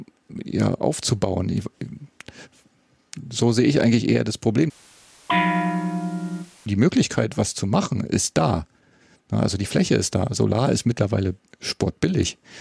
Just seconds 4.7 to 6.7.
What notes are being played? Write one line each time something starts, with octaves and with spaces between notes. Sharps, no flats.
F3 F#3 D#4 F5 B5